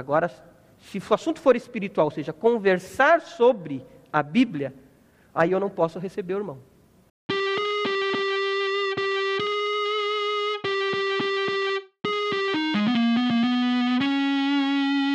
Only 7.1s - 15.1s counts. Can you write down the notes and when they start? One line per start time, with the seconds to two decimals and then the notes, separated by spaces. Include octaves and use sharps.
7.30 G4
7.58 G#4
7.86 G4
8.15 G4
8.98 G4
9.39 G#4
10.65 G4
10.94 G4
11.21 G4
11.48 G4
12.05 G#4
12.32 G4
12.54 D#4
12.74 G#3
12.88 B3
12.95 A#3
13.17 B3
13.30 A#3
13.43 B3
14.01 C#4